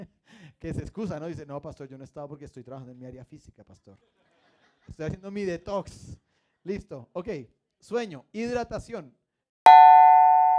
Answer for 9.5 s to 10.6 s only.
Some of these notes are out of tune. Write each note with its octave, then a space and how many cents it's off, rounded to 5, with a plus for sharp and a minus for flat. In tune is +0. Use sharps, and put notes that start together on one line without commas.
F#5 +0 A5 +15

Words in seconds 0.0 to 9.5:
que se excusa, ¿no? Dice, no, pastor, yo no estaba porque estoy trabajando en mi área física, pastor. Estoy haciendo mi detox. Listo, ok. Sueño, hidratación.